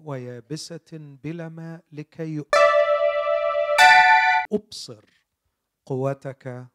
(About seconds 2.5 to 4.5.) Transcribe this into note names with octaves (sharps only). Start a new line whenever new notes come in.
D5 E5
F#5 A5 A6 B6 D7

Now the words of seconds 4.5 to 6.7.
أبصر قوتك